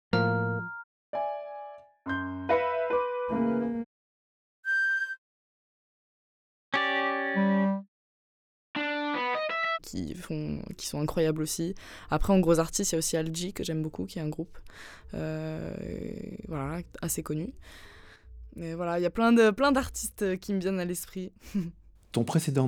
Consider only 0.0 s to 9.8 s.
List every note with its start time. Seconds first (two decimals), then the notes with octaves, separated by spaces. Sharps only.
0.13 A2 F3 A#3 A#5 F6
1.13 D5 E5 G#5
2.06 F#2 C6 G6
2.49 B4 E5 F5 B5 A#6 C#7
2.90 B4 C6 D6
3.30 C#3 E3 A#3
4.65 G6
6.74 C#4 G4 D5
7.37 G3
8.76 D4
9.14 B3
9.35 D#5
9.50 E5
9.64 E5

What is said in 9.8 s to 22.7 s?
qui font, qui sont incroyables aussi. Après, en gros artistes, il y a aussi Algi que j'aime beaucoup, qui est un groupe, euh, voilà, assez connu. Mais voilà, il y a plein de, plein d'artistes qui me viennent à l'esprit. Ton précédent